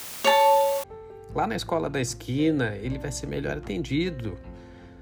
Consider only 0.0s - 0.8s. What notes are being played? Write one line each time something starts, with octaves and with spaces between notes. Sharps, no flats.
C#5 A5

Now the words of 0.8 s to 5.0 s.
Lá na escola da esquina, ele vai ser melhor atendido,